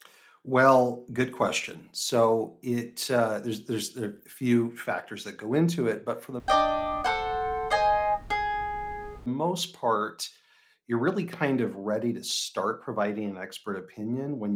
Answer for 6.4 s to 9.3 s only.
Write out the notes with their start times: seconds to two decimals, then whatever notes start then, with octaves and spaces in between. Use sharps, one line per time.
6.48 D4 D5 D#5 G5
7.04 A4 C5 F#5
7.70 C5 D#5 G#5
8.30 G#4